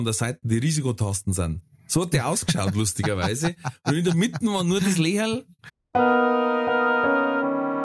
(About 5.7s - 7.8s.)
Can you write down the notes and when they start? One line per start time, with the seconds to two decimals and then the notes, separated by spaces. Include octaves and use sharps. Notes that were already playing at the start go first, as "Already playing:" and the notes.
5.95 A#3 B3 D#4 A#4 D#5
6.67 B3
7.04 C#4
7.40 D#3 G3 C#4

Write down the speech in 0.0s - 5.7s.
der Seite die Risikotasten sind. So hat der ausgeschaut, lustigerweise. Und in der Mitte war nur das Lehrl